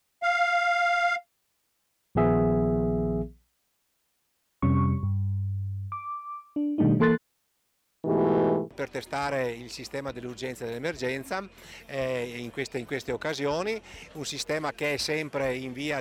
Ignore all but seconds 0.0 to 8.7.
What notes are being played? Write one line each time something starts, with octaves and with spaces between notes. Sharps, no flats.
F5
A#1 D#3 F3 B3 G#4 E5
F2 C3 G3 C#4 C#6
G2
D6
D4
B2 D#3 G3 A3 D4 D#4
E3 A#3 A4 C6 F#6 A6
G#2 B2 E3 A3 G4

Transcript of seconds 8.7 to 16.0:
per testare il sistema dell'urgenza e dell'emergenza eh, in, queste, in, queste, occasioni, un sistema che è sempre in via